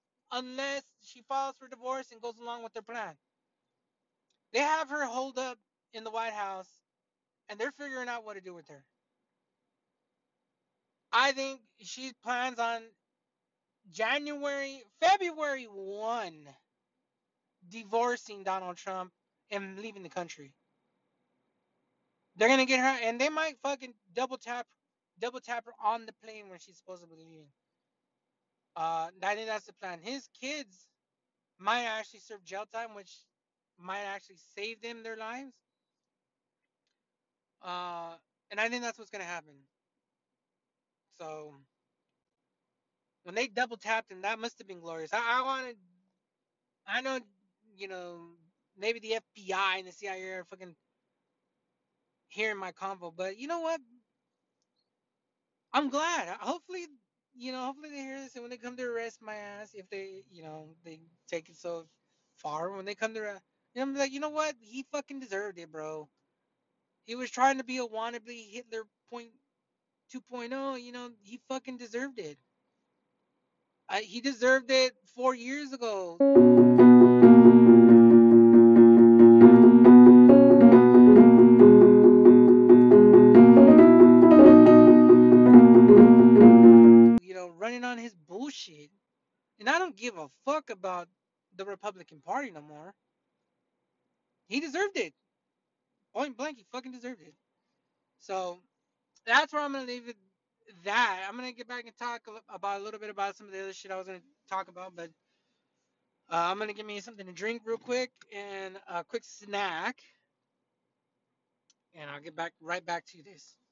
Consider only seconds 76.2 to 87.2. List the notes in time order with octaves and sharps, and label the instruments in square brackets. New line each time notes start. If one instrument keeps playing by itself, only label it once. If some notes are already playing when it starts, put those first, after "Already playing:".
Already playing: [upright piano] C#4
B2
B2
B2 B3
B2
B2 A#3
B2
A#2
A#2
A#2
A#2
A#2
A#2
A#2
A#2
B2 A#3
B2
B2 B3
B2
B2 C#4
B2
A#3
B2 B3
B2
G#3
B2 A#3
B2
B2 G#3
B2
B2
B2
B2
B2
B2 G#3
B2
B2 A#3
B2 C#4
D#4
B2 E4
B2
B2 E4
D#4
C#4
B2 D#4
B2 D#4
B2
B2
B2
B3
B2 A#3
B2
G#3
B2 A#3
B2
G#3
A#2 A#3
A#2
A#2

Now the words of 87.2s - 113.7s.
You know, running on his bullshit. And I don't give a fuck about the Republican Party no more. He deserved it. Point blank, he fucking deserved it. So that's where I'm gonna leave it. That I'm gonna get back and talk about a little bit about some of the other shit I was gonna talk about, but uh, I'm gonna give me something to drink real quick and a quick snack, and I'll get back right back to this.